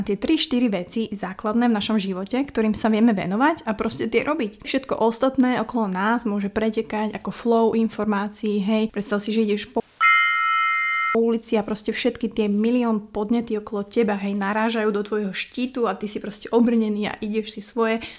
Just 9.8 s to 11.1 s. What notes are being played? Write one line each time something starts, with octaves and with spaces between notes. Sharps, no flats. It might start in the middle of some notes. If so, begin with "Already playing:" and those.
E6 F6 A#6 C7 D#7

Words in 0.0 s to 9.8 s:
tie 3-4 veci základné v našom živote, ktorým sa vieme venovať a proste tie robiť. Všetko ostatné okolo nás môže pretekať ako flow informácií, hej, predstav si, že ideš po